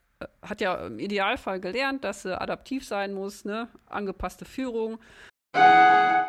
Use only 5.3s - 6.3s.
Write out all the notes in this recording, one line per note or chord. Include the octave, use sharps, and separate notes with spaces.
G#4 F#5